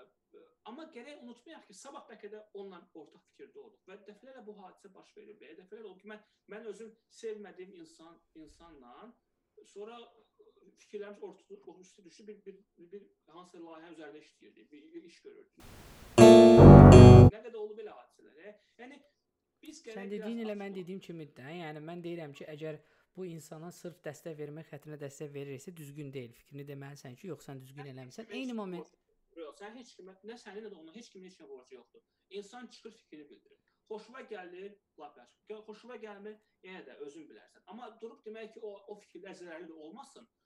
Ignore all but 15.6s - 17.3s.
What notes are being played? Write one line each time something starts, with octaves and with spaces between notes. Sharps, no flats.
A#2 A3
G1 E2
B2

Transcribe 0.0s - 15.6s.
Amma gərək unutmayaq ki, sabah bəlkə də onunla ortaq fikirdə olduq və dəfələrlə bu hadisə baş verir. Belə dəfələr oldu ki, mən mən özüm sevmədiyim insan insanla sonra fikirlərimiz ortaya üstə düşdü, bir bir bir, bir hansı layihə üzərində işləyirdik, bir iş görürdük.